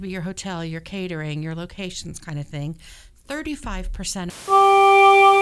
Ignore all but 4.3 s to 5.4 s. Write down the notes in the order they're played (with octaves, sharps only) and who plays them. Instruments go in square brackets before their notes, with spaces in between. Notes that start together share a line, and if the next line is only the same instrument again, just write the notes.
[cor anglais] G4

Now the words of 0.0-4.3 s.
be your hotel, your catering, your locations, kind of thing. 35%